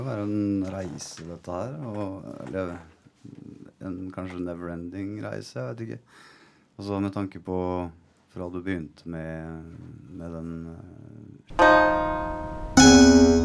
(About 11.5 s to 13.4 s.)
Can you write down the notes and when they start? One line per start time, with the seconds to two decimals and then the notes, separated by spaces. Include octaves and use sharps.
11.59 F3 D#4
12.77 E2 C4 F#5 G#5